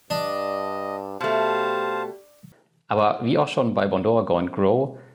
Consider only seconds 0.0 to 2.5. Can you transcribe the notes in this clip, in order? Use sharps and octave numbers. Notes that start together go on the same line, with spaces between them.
G2 D4 D#5
B2 A3 G4 C5 F5 A5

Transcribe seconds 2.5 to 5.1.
Aber wie auch schon bei Bondora Go and Grow